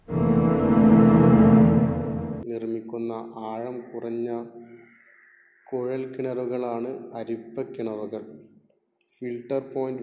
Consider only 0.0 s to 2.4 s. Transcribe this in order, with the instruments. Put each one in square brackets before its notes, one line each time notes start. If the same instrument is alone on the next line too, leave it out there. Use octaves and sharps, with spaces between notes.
[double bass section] F1 E2 D3 E3 A3 A#3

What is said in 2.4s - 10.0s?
നിർമ്മിക്കുന്ന ആഴം കുറഞ്ഞ കുഴൽ കിണറുകളാണ് അരിപ്പക്കിണറുകൾ. Filter point